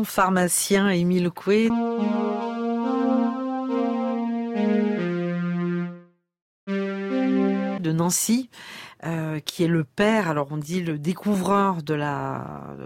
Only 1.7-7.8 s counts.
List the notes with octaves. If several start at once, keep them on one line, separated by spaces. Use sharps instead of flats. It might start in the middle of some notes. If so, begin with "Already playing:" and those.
Already playing: A#3
G#3
A#3
C4
A#3
G#3
F3
G3
C4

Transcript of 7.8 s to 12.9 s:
de Nancy, euh, qui est le père, alors on dit le découvreur de la